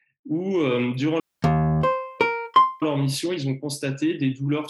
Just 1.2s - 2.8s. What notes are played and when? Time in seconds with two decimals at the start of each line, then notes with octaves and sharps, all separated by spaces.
1.44 D#2
1.83 C5
2.21 A#4
2.56 C6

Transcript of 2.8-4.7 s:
leur mission, ils ont constaté des douleurs